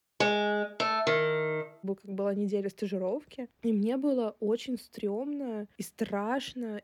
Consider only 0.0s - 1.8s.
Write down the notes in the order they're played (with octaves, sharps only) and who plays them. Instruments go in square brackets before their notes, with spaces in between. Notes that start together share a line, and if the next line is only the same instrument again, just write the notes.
[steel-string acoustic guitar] G#3
A3
D#3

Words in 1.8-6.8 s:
бы как была неделя стажировки. И мне было очень стрёмно и страшно,